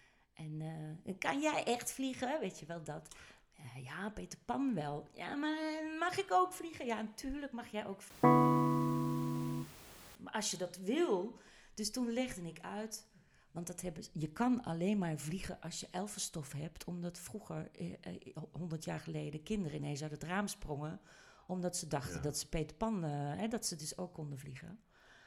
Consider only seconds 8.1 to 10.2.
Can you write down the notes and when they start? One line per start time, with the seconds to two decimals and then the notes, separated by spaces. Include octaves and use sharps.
8.23 D3 B3 E4 B5 C#6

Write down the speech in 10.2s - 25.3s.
Als je dat wil. Dus toen legde ik uit. Want dat hebben, je kan alleen maar vliegen als je elfenstof hebt. Omdat vroeger, honderd jaar geleden, kinderen ineens uit het raam sprongen omdat ze dachten dat ze Peter Pan, hè, dat ze dus ook konden vliegen.